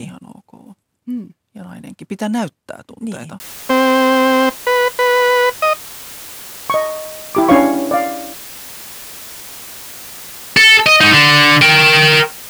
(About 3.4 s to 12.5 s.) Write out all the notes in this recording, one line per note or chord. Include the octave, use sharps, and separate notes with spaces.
C4
B4
B4
D#5
D#5 C#6
E4 G4 D6
C#4 D4 E4 C#5 F5 C#6
D5 F5
A4
D#5
G#2 D#4
D3
A#4 G5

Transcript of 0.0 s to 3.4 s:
on ihan ok. Mm. Ja nainenkin pitää näyttää tunteita.